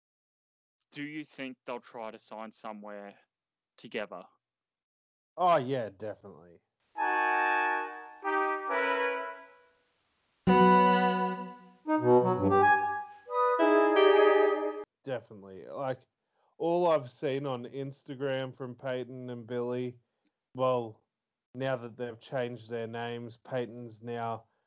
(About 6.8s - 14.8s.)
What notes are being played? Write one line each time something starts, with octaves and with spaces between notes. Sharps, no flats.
D#4 F#4 A#4 G#5 A5
D#4 G4
C#4 E4 A#4 B4
F#3 B3
D#4
B2
F#3
G2
G4
G#5
B4 D5 D#6
D#4 E4 G#4 D5
G4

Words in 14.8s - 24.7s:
Definitely. Like all I've seen on Instagram from Peyton and Billie, well, now that they've changed their names, Peyton's now